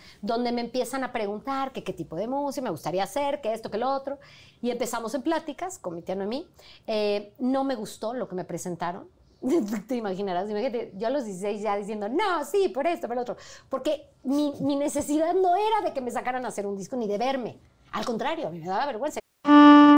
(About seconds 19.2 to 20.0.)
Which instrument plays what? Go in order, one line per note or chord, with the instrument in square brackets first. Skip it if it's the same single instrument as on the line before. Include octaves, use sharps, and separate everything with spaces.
[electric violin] D4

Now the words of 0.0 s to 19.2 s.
donde me empiezan a preguntar que qué tipo de música me gustaría hacer, que esto, que lo otro. Y empezamos en pláticas con mi tía Noemí. Eh, no me gustó lo que me presentaron. Te imaginarás, imagínate, yo a los 16 ya diciendo, no, sí, por esto, por lo otro. Porque mi, mi necesidad no era de que me sacaran a hacer un disco ni de verme. Al contrario, a mí me daba vergüenza.